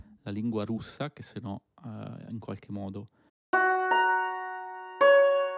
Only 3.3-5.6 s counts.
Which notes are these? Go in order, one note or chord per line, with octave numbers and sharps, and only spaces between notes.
F#4
A#5
C#5